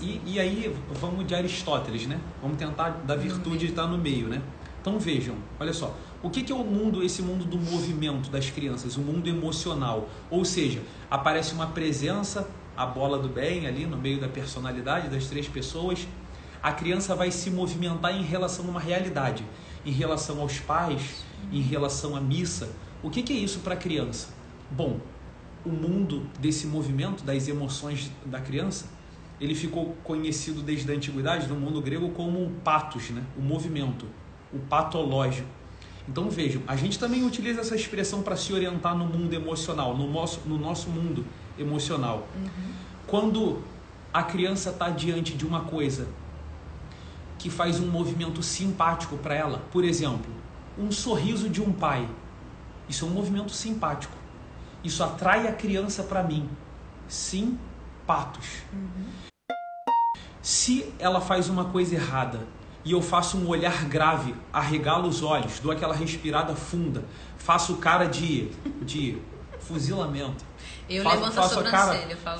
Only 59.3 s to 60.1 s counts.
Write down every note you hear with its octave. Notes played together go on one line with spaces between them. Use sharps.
F5
A#5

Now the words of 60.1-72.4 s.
Se ela faz uma coisa errada e eu faço um olhar grave, arregalo os olhos, dou aquela respirada funda, faço cara de, de fuzilamento. Eu faço, levanto faço a cara, falo.